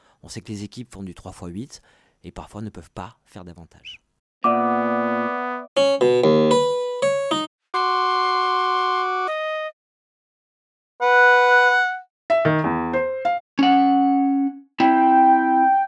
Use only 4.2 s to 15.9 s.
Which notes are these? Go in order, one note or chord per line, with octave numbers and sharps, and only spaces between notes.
A#2 B3 D5 E5 F#5 D6
C#4
B2
D#2
B4
C#5
D#4
F#4 C6 D6
D#5
B4 F#5
E5
D#3
E2
C5
F5
C#4 F#5
C4 E4 G5